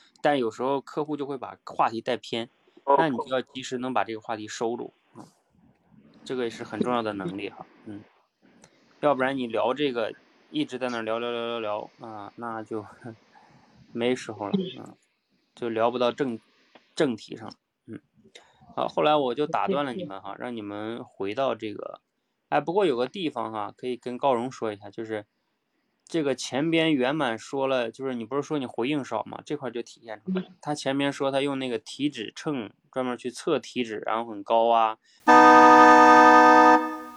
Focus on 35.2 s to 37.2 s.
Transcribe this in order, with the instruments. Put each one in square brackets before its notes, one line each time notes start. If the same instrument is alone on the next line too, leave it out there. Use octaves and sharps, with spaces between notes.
[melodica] B3 D#4 A5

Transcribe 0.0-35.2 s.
但有时候客户就会把话题带偏，那你就要及时能把这个话题收住，嗯，这个也是很重要的能力哈，嗯，要不然你聊这个。一直在那聊聊聊聊聊啊，那就没时候了啊，就聊不到正正题上。嗯，好，后来我就打断了你们哈，让你们回到这个。哎，不过有个地方哈，可以跟高荣说一下，就是这个前边圆满说了，就是你不是说你回应少吗？这块就体现出来。他前面说他用那个体脂秤专门去测体脂，然后很高啊。